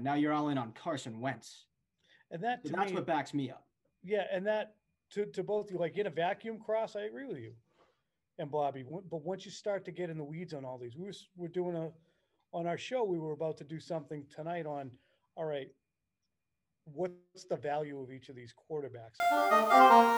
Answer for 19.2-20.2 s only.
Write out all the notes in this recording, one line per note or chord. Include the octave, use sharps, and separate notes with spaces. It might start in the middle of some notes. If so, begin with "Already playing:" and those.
Already playing: F5
D4 G4
A3 D#5
C4 G4 F5
C5
A#3 A#4